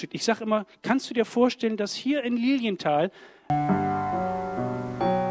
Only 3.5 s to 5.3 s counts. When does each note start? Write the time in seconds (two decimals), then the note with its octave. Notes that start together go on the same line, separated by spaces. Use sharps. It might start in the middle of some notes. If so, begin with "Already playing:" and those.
Already playing: D3 F#5
3.69 G2
4.13 F#3
4.57 B2
5.01 F#3 G5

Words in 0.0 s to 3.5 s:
schickt. Ich sage immer, kannst du dir vorstellen, dass hier in Lilienthal